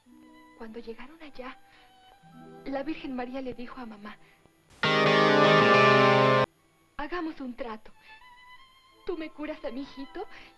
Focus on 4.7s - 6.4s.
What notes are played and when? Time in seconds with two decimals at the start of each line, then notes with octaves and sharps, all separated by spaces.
4.84 D#3 G#3 C4 G4 D5
5.06 D#3
5.29 D3
5.44 D#3
5.59 A#2
5.74 C3